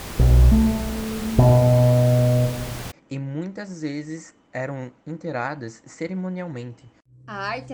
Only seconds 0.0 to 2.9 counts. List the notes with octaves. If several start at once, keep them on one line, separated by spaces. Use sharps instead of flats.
B1
A3
B2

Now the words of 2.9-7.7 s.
e muitas vezes eram enterradas cerimonialmente. A arte